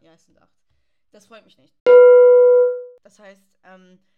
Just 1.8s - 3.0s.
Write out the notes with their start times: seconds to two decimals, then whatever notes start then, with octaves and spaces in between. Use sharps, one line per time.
1.86 B4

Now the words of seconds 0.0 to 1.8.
Ja, es sind acht. Das freut mich nicht.